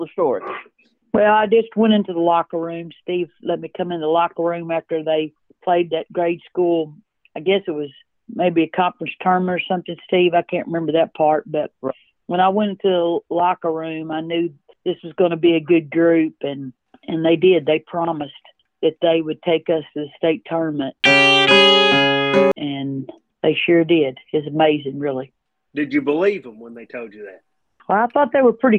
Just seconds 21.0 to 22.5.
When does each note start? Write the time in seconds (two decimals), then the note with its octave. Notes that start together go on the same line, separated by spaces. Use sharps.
21.05 C#3 G4
21.48 G3 C#4 G#4
21.91 C#3
22.33 G3 C#4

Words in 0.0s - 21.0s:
the story. Well, I just went into the locker room. Steve let me come in the locker room after they played that grade school. I guess it was maybe a conference tournament or something, Steve. I can't remember that part. But when I went into the locker room, I knew this was going to be a good group, and and they did. They promised that they would take us to the state tournament,